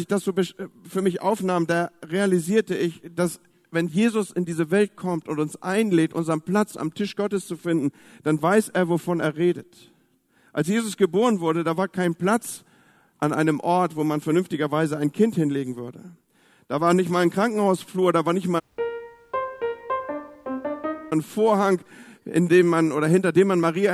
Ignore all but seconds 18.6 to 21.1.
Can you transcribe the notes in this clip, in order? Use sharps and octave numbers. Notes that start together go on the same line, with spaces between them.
A#4
C5
A#4
C5
D4
C4
D4
D#4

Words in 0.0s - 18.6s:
ich das so für mich aufnahm, da realisierte ich, dass wenn Jesus in diese Welt kommt und uns einlädt, unseren Platz am Tisch Gottes zu finden, dann weiß er, wovon er redet. Als Jesus geboren wurde, da war kein Platz an einem Ort, wo man vernünftigerweise ein Kind hinlegen würde. Da war nicht mal ein Krankenhausflur, da war nicht mal